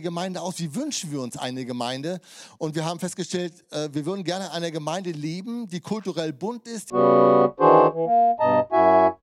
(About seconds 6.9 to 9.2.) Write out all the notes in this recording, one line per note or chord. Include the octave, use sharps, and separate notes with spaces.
C#3 G3 B3 F#4
D#3 E3 D4 F#4 G#4 C5
E3
A#3
G2 B2 D#5 A5 A#5
F#2 E4 F#4 E5 G#5